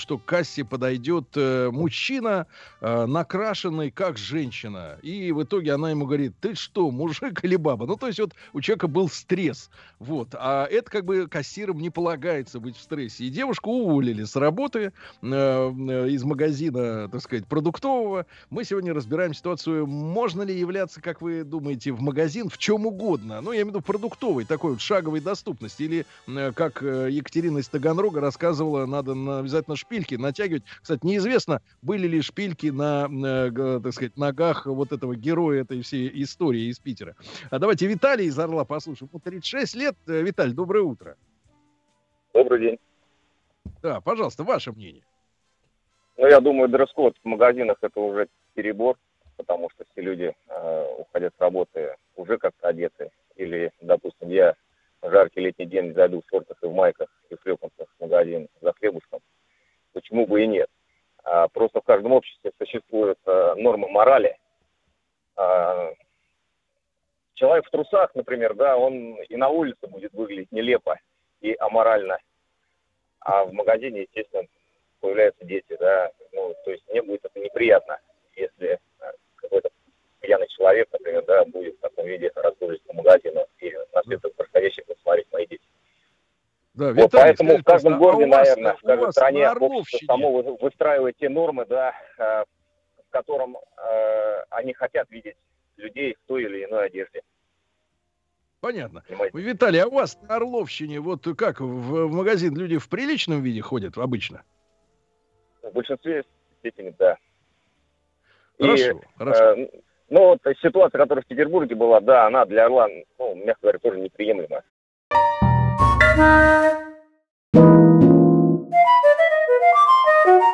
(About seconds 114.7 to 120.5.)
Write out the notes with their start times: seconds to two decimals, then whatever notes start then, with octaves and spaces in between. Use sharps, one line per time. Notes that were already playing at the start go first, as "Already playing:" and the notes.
115.11 D5 A#5
115.42 E2 B2 G3
115.79 C2 F2 A#2 C#6
116.00 D#5 F6 A6 B6
116.16 D#4 D#5
117.54 E3 G#3 A#3 D#4 B4 D#5
118.01 A#3 C#4 F4
118.73 F5
118.86 B5
119.03 D5
119.18 E5
119.30 D#5
119.48 B4
119.61 F5
119.74 D6
119.87 C6
120.06 D#5
120.26 F#4
120.40 A#5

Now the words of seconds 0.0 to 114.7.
что к кассе подойдет э, мужчина, э, накрашенный как женщина. И в итоге она ему говорит, ты что, мужик или баба? Ну, то есть вот у человека был стресс. Вот, а это как бы кассирам не полагается быть в стрессе. И девушку уволили с работы э, из магазина магазина, так сказать, продуктового. Мы сегодня разбираем ситуацию, можно ли являться, как вы думаете, в магазин в чем угодно. Ну, я имею в виду продуктовый, такой вот шаговой доступности. Или, э, как э, Екатерина из Таганрога рассказывала, надо на, обязательно шпильки натягивать. Кстати, неизвестно, были ли шпильки на, на, так сказать, ногах вот этого героя этой всей истории из Питера. А давайте Виталий из Орла послушаем. Ему 36 лет. Э, Виталий, доброе утро. Добрый день. Да, пожалуйста, ваше мнение. Ну, я думаю, дресс-код в магазинах это уже перебор, потому что все люди э, уходят с работы уже как-то одеты. Или, допустим, я в жаркий летний день зайду в шортах и в майках и в шлепанцах в магазин за хлебушком. Почему бы и нет? А, просто в каждом обществе существуют а, нормы морали. А, человек в трусах, например, да, он и на улице будет выглядеть нелепо и аморально. А в магазине, естественно, появляются дети, да, ну, то есть мне будет это неприятно, если э, какой-то пьяный человек, например, да, будет в таком виде разгрузить по магазину и на все это происходящее посмотреть мои дети. Да, вот Виталий, поэтому скажите, в каждом городе, а вас, наверное, в каждой стране общество само выстраивает те нормы, да, э, в котором э, они хотят видеть людей в той или иной одежде. Понятно. Понимаете? Виталий, а у вас на Орловщине вот как в, в магазин люди в приличном виде ходят обычно? В большинстве степени, да. Хорошо, и, хорошо. Э, ну, вот ситуация, которая в Петербурге была, да, она для Орла, ну, мягко говоря, тоже неприемлема.